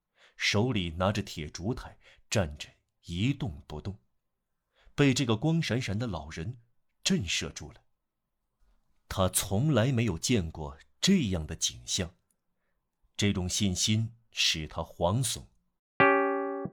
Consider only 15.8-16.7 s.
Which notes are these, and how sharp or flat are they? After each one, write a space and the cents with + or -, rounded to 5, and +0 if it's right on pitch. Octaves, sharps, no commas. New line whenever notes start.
C#4 +15 G4 +0